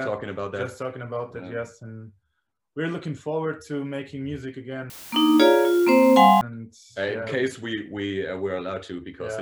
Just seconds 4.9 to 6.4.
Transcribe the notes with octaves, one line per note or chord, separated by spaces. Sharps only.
A#3 D4 D#4
F4 G#4 C#5 D5 F5 A#5
F4
A#3 C4 C5
G3 F5 F#5 G#5 C6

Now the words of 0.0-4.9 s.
talking about that. Just talking about that, Yeah. yes, and we're looking forward to making music again.